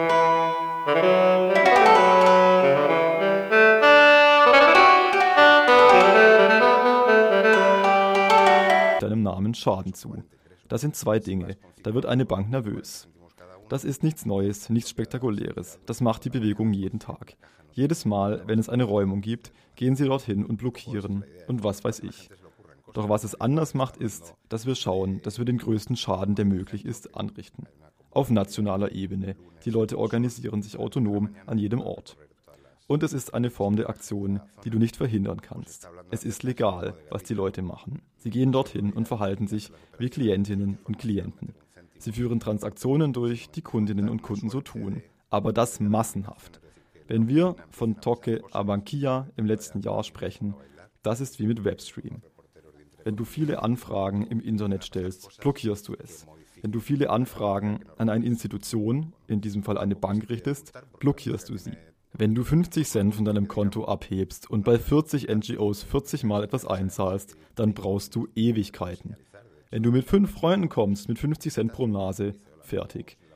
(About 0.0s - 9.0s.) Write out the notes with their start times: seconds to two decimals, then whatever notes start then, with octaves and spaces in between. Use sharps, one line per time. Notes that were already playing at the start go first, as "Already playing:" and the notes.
Already playing: E3
0.09 B4
0.87 D3
0.95 E3
1.02 F#3
1.49 G3
1.55 E4
1.63 C#4 F#4
1.71 B3
1.76 A3 G4
1.86 G3 A4
1.95 F#3 B4
2.21 A4
2.26 B4
2.62 C#3
2.75 D3
2.88 E3
3.19 G3
3.51 A3
3.82 D4
4.46 B3
4.53 C#4
4.60 D4
4.67 E4
4.75 F#4 G4
5.13 G4
5.20 F#4
5.37 D4
5.68 B3 B4
5.79 A4
5.89 F#3 G4
6.00 G3 A4
6.14 A3
6.38 G3
6.49 A3
6.60 B3
6.84 B3
7.07 A3
7.30 G3
7.43 A3
7.53 G3 B4
7.84 G4
8.15 G4
8.30 A4
8.38 G4
8.46 F#4
8.70 E4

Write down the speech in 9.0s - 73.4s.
deinem Namen Schaden zu. Das sind zwei Dinge. Da wird eine Bank nervös. Das ist nichts Neues, nichts Spektakuläres. Das macht die Bewegung jeden Tag. Jedes Mal, wenn es eine Räumung gibt, gehen sie dorthin und blockieren und was weiß ich. Doch was es anders macht, ist, dass wir schauen, dass wir den größten Schaden, der möglich ist, anrichten. Auf nationaler Ebene. Die Leute organisieren sich autonom an jedem Ort. Und es ist eine Form der Aktion, die du nicht verhindern kannst. Es ist legal, was die Leute machen. Sie gehen dorthin und verhalten sich wie Klientinnen und Klienten. Sie führen Transaktionen durch, die Kundinnen und Kunden so tun. Aber das massenhaft. Wenn wir von Toque Abankia im letzten Jahr sprechen, das ist wie mit Webstream. Wenn du viele Anfragen im Internet stellst, blockierst du es. Wenn du viele Anfragen an eine Institution, in diesem Fall eine Bank, richtest, blockierst du sie. Wenn du 50 Cent von deinem Konto abhebst und bei 40 NGOs 40 Mal etwas einzahlst, dann brauchst du Ewigkeiten. Wenn du mit fünf Freunden kommst, mit 50 Cent pro Nase, fertig.